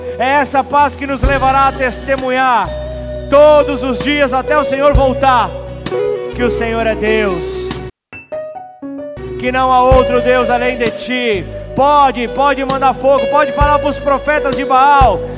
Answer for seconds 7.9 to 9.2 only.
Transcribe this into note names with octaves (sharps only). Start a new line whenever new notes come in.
E7
D#5
F#5
C#4
D5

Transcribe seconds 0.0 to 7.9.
É essa paz que nos levará a testemunhar todos os dias até o Senhor voltar, que o Senhor é Deus,